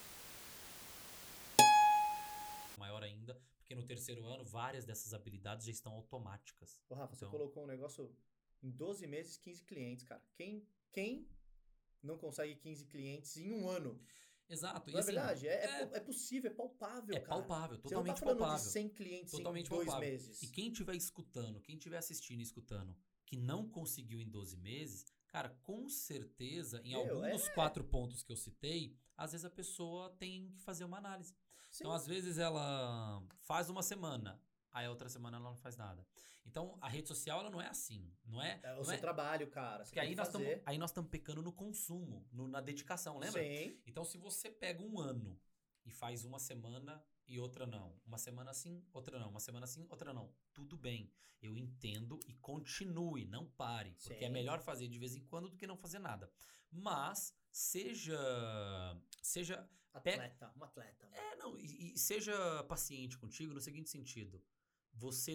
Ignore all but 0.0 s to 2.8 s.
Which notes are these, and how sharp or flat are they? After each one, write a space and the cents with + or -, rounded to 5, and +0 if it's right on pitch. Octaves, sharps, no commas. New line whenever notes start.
G#5 +15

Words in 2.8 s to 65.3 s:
maior ainda, porque no terceiro ano várias dessas habilidades já estão automáticas. Ô, Rafa, você Então- colocou um negócio em 12 meses, 15 clientes, cara. Quem, quem não consegue 15 clientes em um ano? Exato. Não é assim, verdade? É, é, é- é possível, é palpável, É cara. palpável, Você não tá totalmente palpável. de 100 clientes Totalmente em dois palpável. meses. E quem estiver escutando, quem estiver assistindo e escutando, que não conseguiu em 12 meses, cara, com certeza, em algum é. dos quatro pontos que eu citei, às vezes a pessoa tem que fazer uma análise. Sim. Então, às vezes, ela faz uma semana, aí a outra semana ela não faz nada. Então, a rede social, ela não é assim. Não é. é o seu é- trabalho, cara. Você porque aí que nós, tamo, aí nós estamos pecando no consumo, no- na dedicação, lembra? Sim. Então, se você pega um ano e faz uma semana e outra não, uma semana sim, outra não, uma semana sim, outra não, tudo bem. Eu entendo e continue, não pare, porque é melhor fazer de vez em quando do que não fazer nada. Mas seja seja Atleta, um atleta. é, não, e, e seja paciente contigo no seguinte sentido. Você